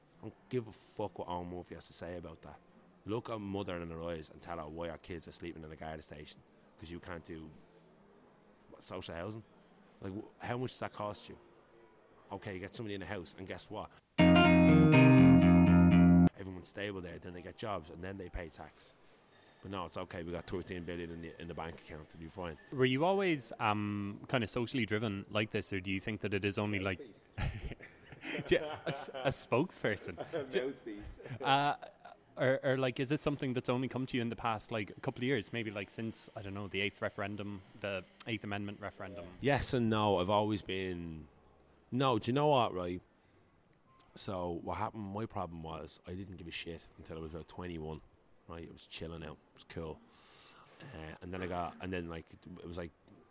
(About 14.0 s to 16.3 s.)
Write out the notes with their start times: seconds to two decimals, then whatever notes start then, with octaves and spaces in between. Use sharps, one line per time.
14.19 F2 D#4
14.36 F4
14.44 F2 D#4
14.69 D#3
14.93 C3 D#4
15.18 F2
15.42 F2
15.67 F2
15.92 F2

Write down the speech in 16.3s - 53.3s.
Everyone's stable there. Then they get jobs, and then they pay tax. But no, it's okay. We got 13 billion in the in the bank account to be fine. Were you always um, kind of socially driven like this, or do you think that it is only like a spokesperson? Uh, or, or like, is it something that's only come to you in the past like a couple of years? Maybe like since I don't know the eighth referendum, the Eighth Amendment referendum. Yes and no. I've always been. No, do you know what, right? So, what happened, my problem was I didn't give a shit until I was about 21, right? It was chilling out, it was cool. Uh, and then I got, and then like, it was like